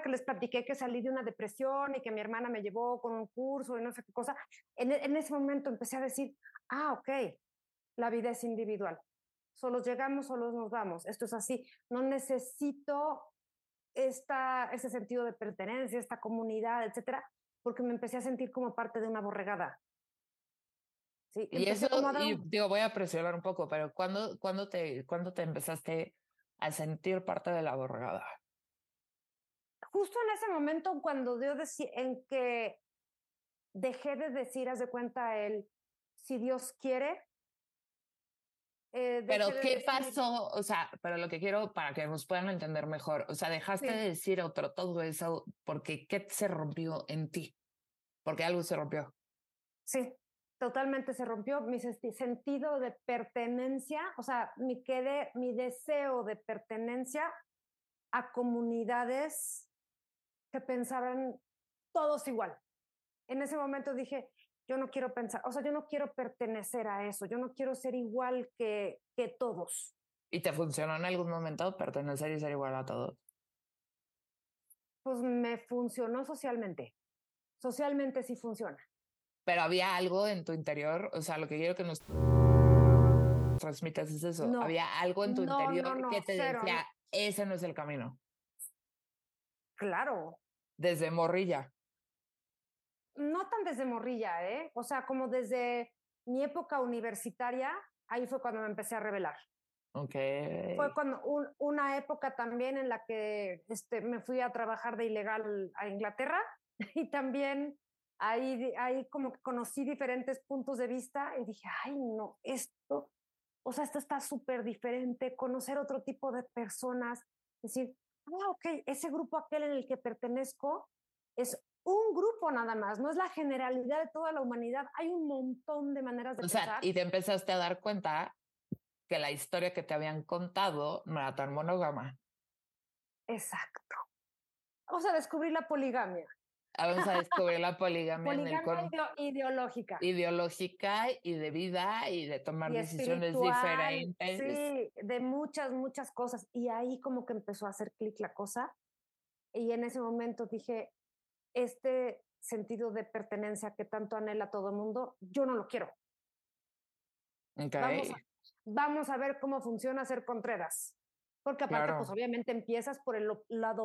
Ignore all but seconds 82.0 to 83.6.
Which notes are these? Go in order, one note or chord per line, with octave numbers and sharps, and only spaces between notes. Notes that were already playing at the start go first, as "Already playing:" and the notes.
D#2 B2